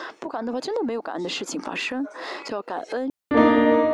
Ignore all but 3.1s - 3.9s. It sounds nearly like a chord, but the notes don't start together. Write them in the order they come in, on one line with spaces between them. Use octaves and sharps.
D4 A#3 D#4